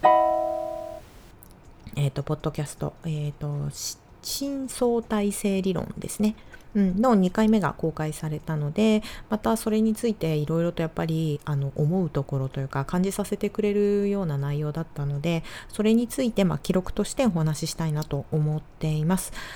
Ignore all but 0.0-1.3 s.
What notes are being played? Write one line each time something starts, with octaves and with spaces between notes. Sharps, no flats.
E4 D#5 F#5 B5